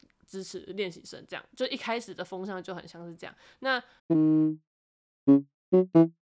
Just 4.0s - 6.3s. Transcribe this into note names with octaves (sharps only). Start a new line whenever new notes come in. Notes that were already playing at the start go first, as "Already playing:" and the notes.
E3
D#3
C#3
F#3
E3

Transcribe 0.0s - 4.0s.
支持练习生。这样就一开始的风向就很像是这样。那